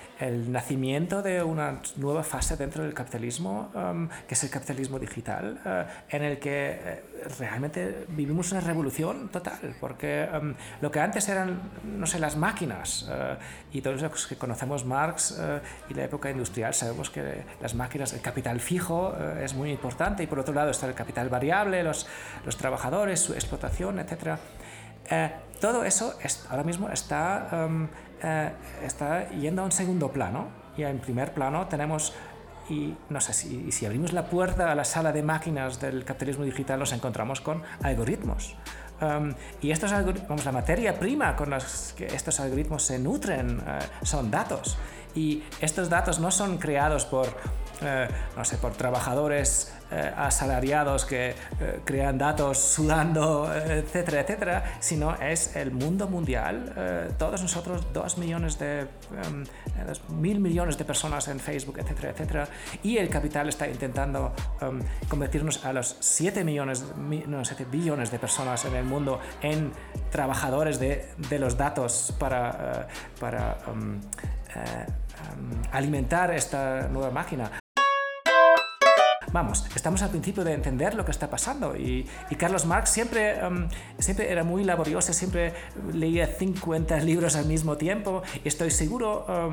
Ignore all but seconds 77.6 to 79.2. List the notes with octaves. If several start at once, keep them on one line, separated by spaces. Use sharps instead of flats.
C#5
E4 C5
E6
C#5 E5
D5 D#5 F#5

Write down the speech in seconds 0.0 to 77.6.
el nacimiento de una nueva fase dentro del capitalismo, um, que es el capitalismo digital, uh, en el que realmente vivimos una revolución total, porque um, lo que antes eran, no sé, las máquinas, uh, y todos los que conocemos Marx y la época industrial sabemos que las máquinas, el capital fijo es muy importante, y por otro lado está el capital variable, los, los trabajadores, su explotación, etc. Todo eso ahora mismo está, em, eh, está yendo a un segundo plano y en primer plano tenemos y no sé si, si, abrimos la puerta a la sala de máquinas del capitalismo digital nos encontramos con algoritmos. Um, y estos algoritmos, la materia prima con la que estos algoritmos se nutren eh, son datos. Y estos datos no son creados por, eh, no sé, por trabajadores asalariados que crean datos sudando, etcétera, etcétera, sino es el mundo mundial. todos nosotros, dos millones de, em, mil millones de personas en Facebook, etcétera, etcétera. Y el capital está intentando em, convertirnos a los 7 millones, no, 7 billones de personas en el mundo en trabajadores de, de los datos para, para eh, um, alimentar esta nueva máquina.